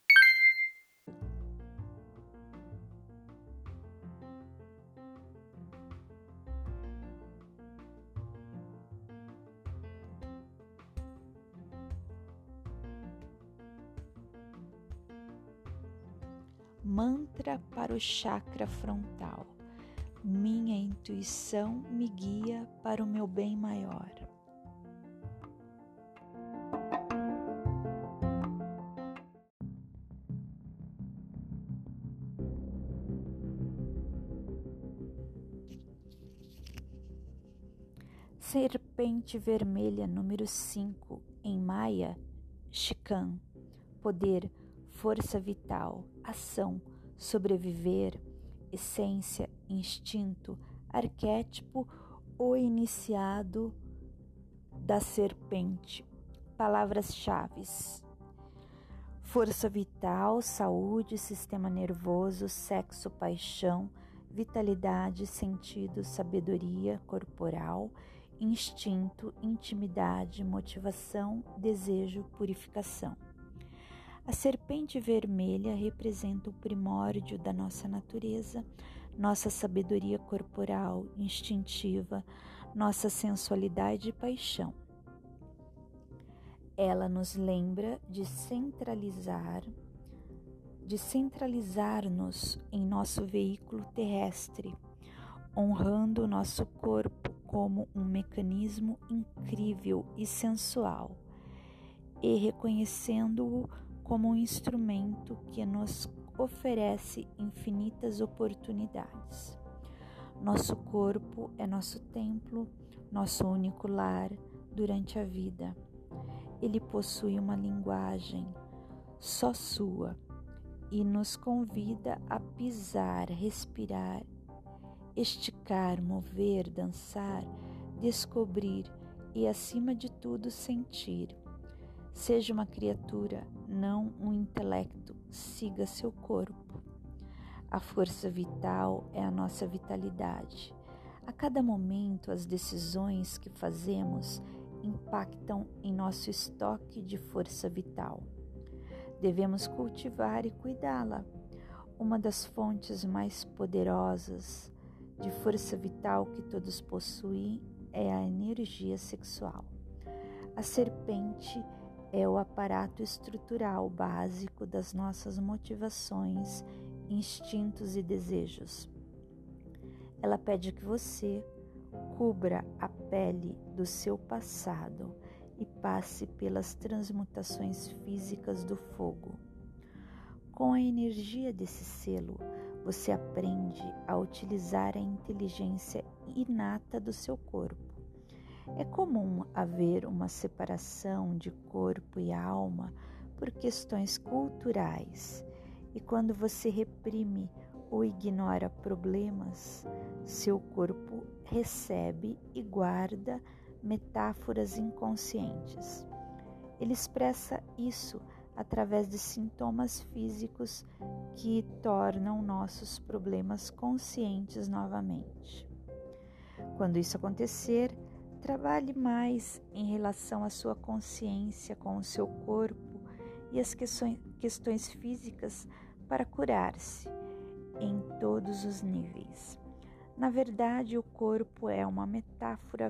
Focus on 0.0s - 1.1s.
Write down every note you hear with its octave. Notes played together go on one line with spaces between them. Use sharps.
C#7
G6
C7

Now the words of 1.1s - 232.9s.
para o chakra frontal. Minha intuição me guia para o meu bem maior. Serpente Vermelha número 5 em Maia, Chican. Poder força vital, ação, sobreviver, essência, instinto, arquétipo ou iniciado da serpente. Palavras-chave: força vital, saúde, sistema nervoso, sexo, paixão, vitalidade, sentido, sabedoria corporal, instinto, intimidade, motivação, desejo, purificação. A serpente vermelha representa o primórdio da nossa natureza, nossa sabedoria corporal, instintiva, nossa sensualidade e paixão. Ela nos lembra de centralizar, de centralizar-nos em nosso veículo terrestre, honrando o nosso corpo como um mecanismo incrível e sensual e reconhecendo-o como um instrumento que nos oferece infinitas oportunidades. Nosso corpo é nosso templo, nosso único lar durante a vida. Ele possui uma linguagem só sua e nos convida a pisar, respirar, esticar, mover, dançar, descobrir e, acima de tudo, sentir. Seja uma criatura, não um intelecto, siga seu corpo. A força vital é a nossa vitalidade. A cada momento, as decisões que fazemos impactam em nosso estoque de força vital. Devemos cultivar e cuidá-la. Uma das fontes mais poderosas de força vital que todos possuem é a energia sexual. A serpente é o aparato estrutural básico das nossas motivações, instintos e desejos. Ela pede que você cubra a pele do seu passado e passe pelas transmutações físicas do fogo. Com a energia desse selo, você aprende a utilizar a inteligência inata do seu corpo é comum haver uma separação de corpo e alma por questões culturais, e quando você reprime ou ignora problemas, seu corpo recebe e guarda metáforas inconscientes. Ele expressa isso através de sintomas físicos que tornam nossos problemas conscientes novamente. Quando isso acontecer, Trabalhe mais em relação à sua consciência com o seu corpo e as questões físicas para curar-se em todos os níveis. Na verdade, o corpo é uma metáfora